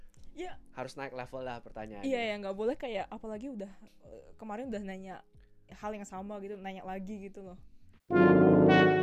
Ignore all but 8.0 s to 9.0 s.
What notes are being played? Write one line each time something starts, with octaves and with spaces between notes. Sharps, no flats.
G#1 F#2 D3 F#3 F4
F#4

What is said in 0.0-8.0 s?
Iya, harus naik level lah pertanyaan iya ya nggak boleh kayak apalagi udah eh, kemarin udah nanya hal yang sama gitu, nanya lagi gitu loh.